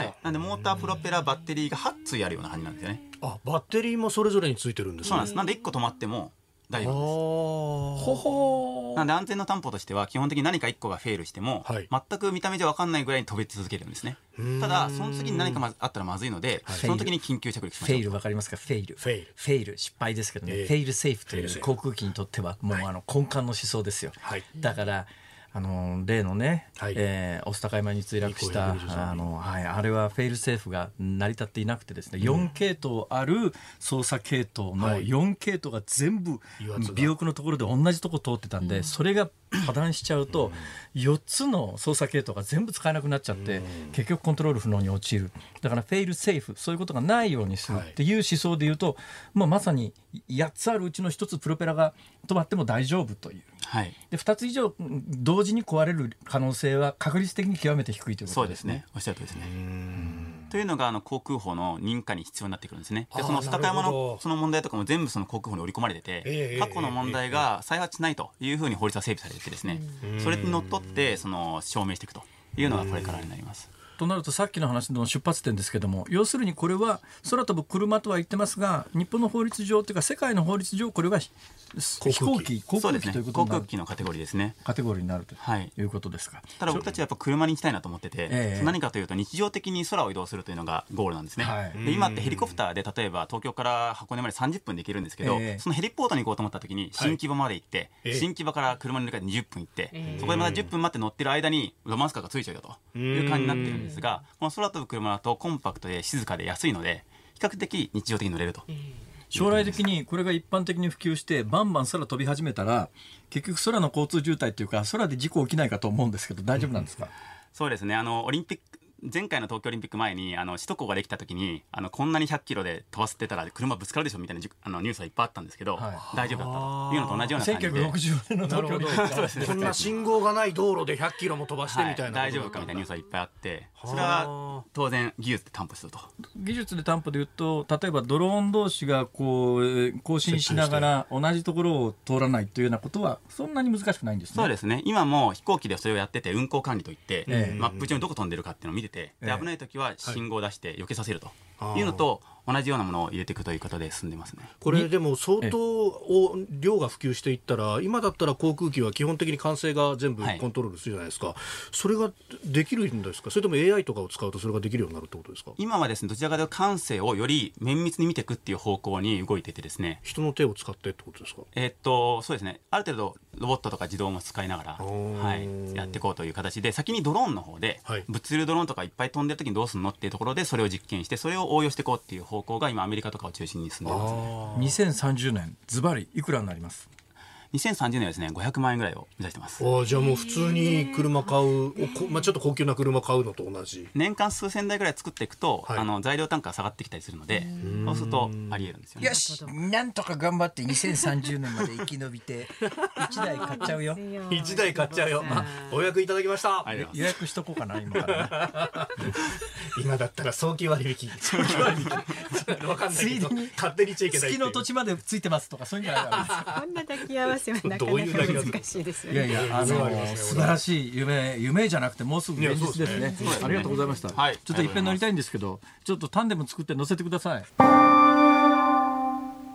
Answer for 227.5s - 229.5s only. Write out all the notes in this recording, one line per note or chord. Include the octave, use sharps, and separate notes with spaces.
C4 D4 D6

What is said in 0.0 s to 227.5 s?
はい。なんで、モーター、プロペラ、バッテリーが8対あるような感じなんですよね。あ、バッテリーもそれぞれについてるんですそうなんです。なんで1個止まっても 大丈夫です。ほほなんで安全の担保としては、基本的に何か1個が fail しても、はい、全く見た目じゃ分かんないぐらいに飛び続けるんですね。ただ、その次に何かあったらまずいので、その時に緊急着陸しましょう。fail分かりますか？フェイル。フェイル。フェイル。失敗ですけどね。えー、フェイルセーフという航空機にとっては、もうあの根幹の思想ですよ。はい、だから、あの例のね、はい、えー、御巣鷹山に墜落したあの、はい、あれはフェイルセーフが成り立っていなくてですね、うん、4系統ある操作系統の4系統が全部尾翼のところで同じとこ通ってたんで、うん、それが破断しちゃうと、4つの操作系統が全部使えなくなっちゃって、結局コントロール不能に陥る。だからフェイルセーフ、そういうことがないようにするっていう思想で言うと、まあ、まさに 8つあるうちの1つプロペラが 止まっても大丈夫という。はい、で2つ以上同時に壊れる可能性は確率的に極めて低いということですね。そうですね。おっしゃるとりですね。というのがあの航空法の認可に必要になってくるんですね。でその高山のその問題とかも全部その航空法に織り込まれてて、過去の問題が再発しないというふうに法律は整備されててですね、それにのっとってその証明していくというのがこれからになります。となるとさっきの話の出発点ですけども要するにこれは空飛ぶ車とは言ってますが日本の法律上というか世界の法律上これは飛行機、航空機ということ航空機のカテゴリーですね。カテゴリーになるということですか。ただ僕たちはやっぱ車に行きたいなと思ってて、えー、何かというと日常的に空を移動するというのがゴールなんですね。はい、で今ってヘリコプターで例えば東京から箱根まで30分で行けるんですけど、えー、そのヘリポートに行こうと思った時に新木場まで行って、はい、新木場から車に乗り換えて20分行って、えー、そこでまた10分待って乗ってる間にロマンスカーがついちゃうよという感じになってるんですが、この空飛ぶ車だとコンパクトで静かで安いので、比較的日常的に乗れると。将来的にこれが一般的に普及してバンバン空飛び始めたら結局空の交通渋滞というか空で事故起きないかと思うんですけど大丈夫なんですか、そうですね。あのオリンピッ前回の東京オリンピック前に、あの、首都高ができた時に、あの、こんなに100キロで飛ばせてたら車ぶつかるでしょみたいな あのニュースがいっぱいあったんですけど、はい、大丈夫だったと。いうのと同じような感じで。1960年の東京 でこんな信号がない道路で100キロも飛ばしてみたいな、はい、大丈夫かみたいなニュースがいっぱいあって、それは当然技術で担保すると。技術で担保で言うと、例えばドローン同士がこう、更新しながら同じところを通らないというようなことは、そんなに難しくないんですね。そうですね。今も飛行機でそれをやってて、運航管理といって、えー、マップ上にどこ飛んでるかっていうのを見てて、で危ない時は信号を出して避けさせるというのと、同じようなものを入れていくということで進んでますね。これでも相当量が普及していったら今だったら航空機は基本的に管制が全部コントロールするじゃないですか、はい、それができるんですか？それとも AI とかを使うとそれができるようになるってことですか？今はですねどちらかというと管制をより綿密に見ていくっていう方向に動いててですね。人の手を使ってってことですか？えー、っとそうですね。ある程度ロボットとか自動も使いながら、はい、やっていこうという形で先にドローンの方で、はい、物流ドローンとかいっぱい飛んでる時にどうするのっていうところでそれを実験してそれを応用していこうっていう方向が今アメリカとかを中心に進んでますね。2030年、ズバリいくらになります？2030年はですね、500万円ぐらいを目指してます。あじゃあもう普通に車買う、まあ、ちょっと高級な車買うのと同じ。年間数千台ぐらい作っていくと、はい、あの材料単価下がってきたりするので、そうするとありえるんですよね。よし、なんとか頑張って 2030年まで生き延びて、1台買っちゃうよ。1台買っちゃうよ。お役いただきました。予約しとこうかな、今から、今だったら早期割引。早期割引。わかんないけど、勝手にちゃいけない。月の土地までついてますとか、そういうのあるこんな抱き合わせはなかなか難しいですよね。いやいや、あの、素晴らしい夢、夢じゃなくて、もうすぐ現実ですね。ありがとうございました。はい。ちょっといっぺん乗りたいんですけど、ちょっとタンデム作って乗せてください。